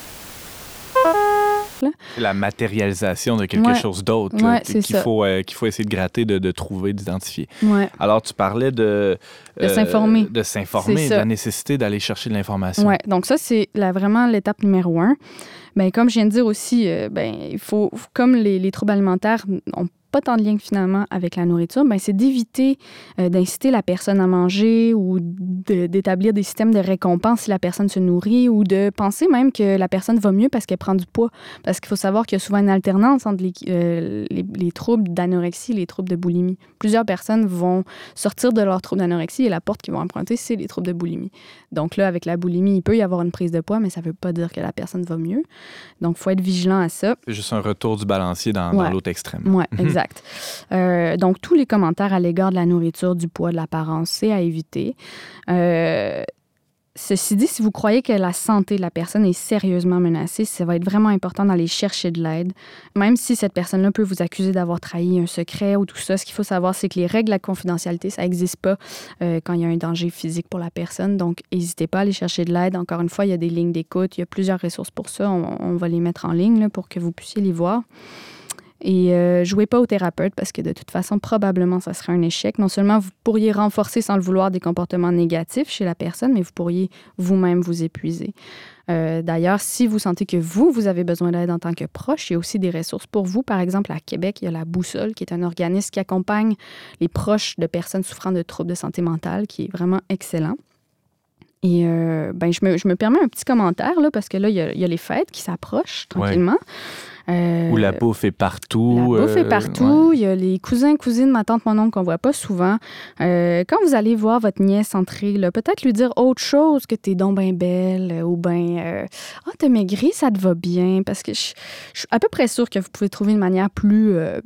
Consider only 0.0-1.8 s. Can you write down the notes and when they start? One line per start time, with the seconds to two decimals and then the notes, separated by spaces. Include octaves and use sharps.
0.95 C5
1.05 E4
1.14 G#4